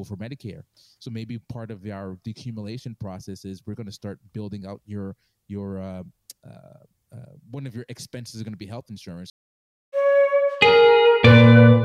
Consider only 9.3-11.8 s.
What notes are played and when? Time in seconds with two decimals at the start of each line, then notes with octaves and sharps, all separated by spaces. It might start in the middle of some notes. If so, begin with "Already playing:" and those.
9.94 C#5
10.62 G#4 A#4
11.24 A#2 B4 D5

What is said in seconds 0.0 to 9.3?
for Medicare. So maybe part of our decumulation process is we're going to start building out your your uh, uh, uh, one of your expenses is going to be health insurance.